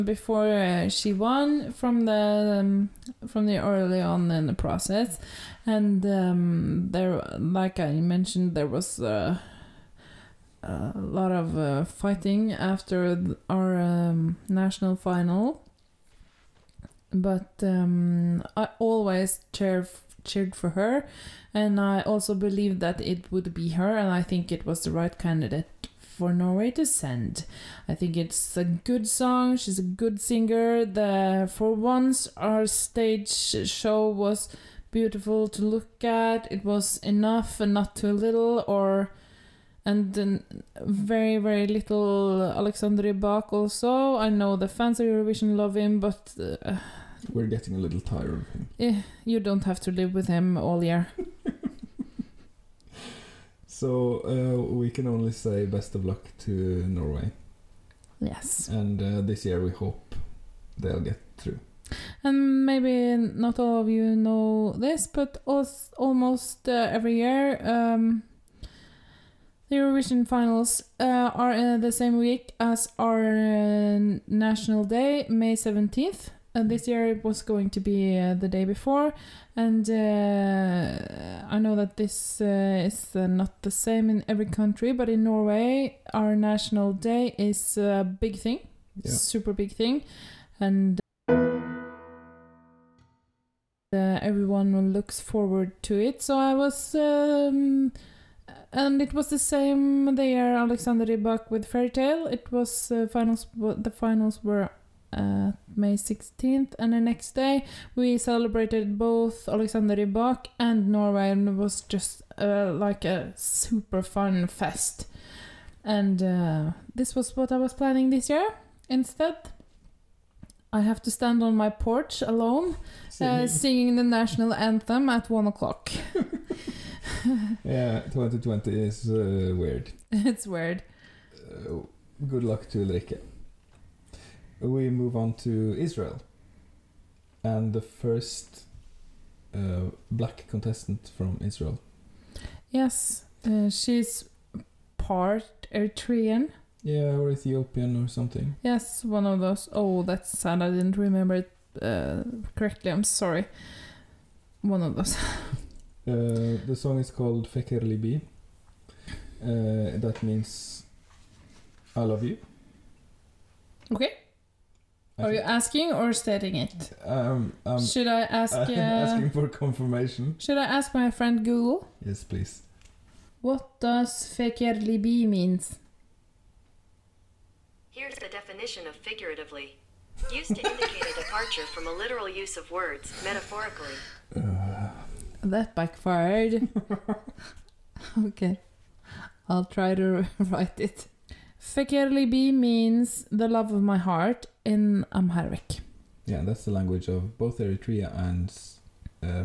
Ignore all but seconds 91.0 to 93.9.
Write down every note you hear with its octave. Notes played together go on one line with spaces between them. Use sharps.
E2 B4